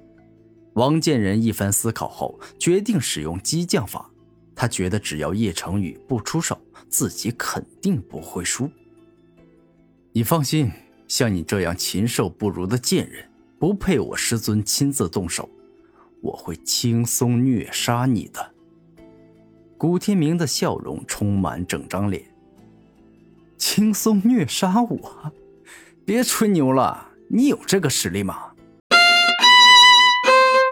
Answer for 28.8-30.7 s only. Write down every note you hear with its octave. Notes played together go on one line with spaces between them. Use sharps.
F5
B5
C5